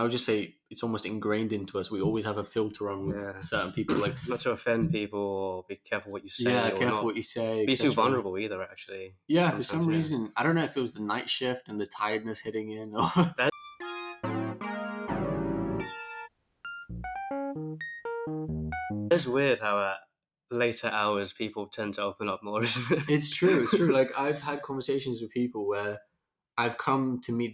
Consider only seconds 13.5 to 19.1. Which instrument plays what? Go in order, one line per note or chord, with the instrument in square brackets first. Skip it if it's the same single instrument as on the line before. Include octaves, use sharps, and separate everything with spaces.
[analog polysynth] D6
F4 G#5 D#6 A#6
A2 F#3 C4
G#3 A#3 A#4
G#1 A2 C#3 E3 F#3 G3
A#4 A5
[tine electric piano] F6
A#1
F#5
G5
C#4
D#3
A#6
A#4
D#3
D#2
F#5
G#2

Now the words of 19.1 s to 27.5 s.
is weird. How at later hours people tend to open up more. Isn't it? it's true. It's true. Like I've had conversations with people where I've come to meet